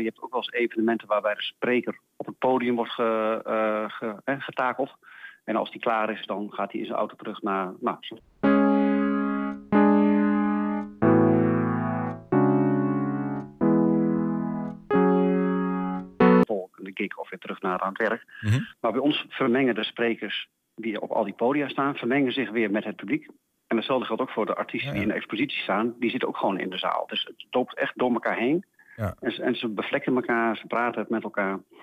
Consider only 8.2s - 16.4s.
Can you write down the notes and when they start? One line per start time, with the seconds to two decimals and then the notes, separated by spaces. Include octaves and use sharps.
8.43 G#3 C#4 G#4
9.72 G#3 D4 G#4
11.02 A2 E3 B3 F#4
12.32 C#3 G#3 D4 F#4
13.61 E3 G#3 B3 E4
14.91 F#3 C#4 G#4
16.20 F#3 B3 F#4 A4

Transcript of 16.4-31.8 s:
volgende gig of weer terug naar aan het werk. Mhm. Maar bij ons vermengen de sprekers die op al die podia staan, vermengen zich weer met het publiek. En hetzelfde geldt ook voor de artiesten die in de expositie staan. Die zitten ook gewoon in de zaal. Dus het loopt echt door elkaar heen. Ja. En, ze- en ze bevlekken elkaar, ze praten met elkaar.